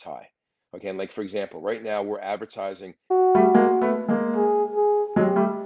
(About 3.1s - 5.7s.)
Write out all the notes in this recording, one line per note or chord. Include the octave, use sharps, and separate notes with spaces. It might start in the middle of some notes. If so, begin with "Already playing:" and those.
Already playing: F#4
G3 A3
G#3 A#3
A3 B3
G#3 A#3
G#4
G#4
F#3 G#3 G4
G3 A3